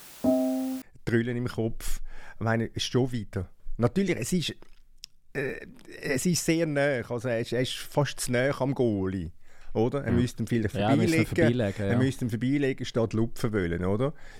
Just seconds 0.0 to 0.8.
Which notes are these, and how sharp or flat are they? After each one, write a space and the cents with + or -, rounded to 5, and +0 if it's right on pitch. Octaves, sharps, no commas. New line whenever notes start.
C4 +0 D#5 +40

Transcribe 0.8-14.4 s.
drüllen im Kopf. Ich meine, es ist schon weiter. Natürlich, es ist, äh, es ist sehr nah. Also, er ist, er ist fast zu nah am Goalie. Oder? Er mhm. müsste ihn vielleicht ja, vorbeilegen. ja. Er müsste ihn vorbeilegen, statt lupfen wollen, oder?